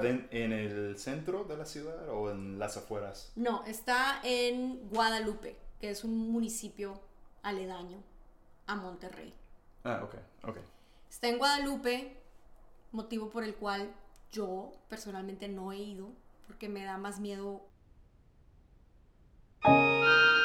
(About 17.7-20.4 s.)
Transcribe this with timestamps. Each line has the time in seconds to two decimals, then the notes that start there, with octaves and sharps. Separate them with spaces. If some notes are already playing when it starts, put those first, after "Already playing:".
19.65 C#3 A#4 D#5 G#5 D#6
20.04 F6 G6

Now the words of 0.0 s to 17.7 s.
en el centro de la ciudad o en las afueras? No, está en Guadalupe, que es un municipio aledaño a Monterrey. Ah, ok, ok. Está en Guadalupe, motivo por el cual yo personalmente no he ido, porque me da más miedo